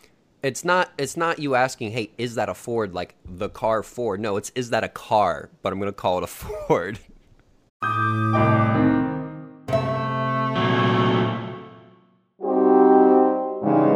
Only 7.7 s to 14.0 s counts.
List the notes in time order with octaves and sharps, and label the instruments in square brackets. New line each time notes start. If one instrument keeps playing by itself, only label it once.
[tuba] A2 [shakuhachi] D6 [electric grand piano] D#6 G6
[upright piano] C2 D#5 G5
[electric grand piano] D#3 [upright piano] C4
[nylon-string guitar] C3 E5 [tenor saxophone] A3
[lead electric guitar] A#2 F#3
[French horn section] G3 C4 D#4 F#4 G4
G#2 C#3 E3 G3 G#3 D#4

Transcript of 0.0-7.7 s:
it's not it's not you asking, "Hey, is that a Ford?" Like the car Ford. No, it's is that a car? But I'm gonna call it a Ford.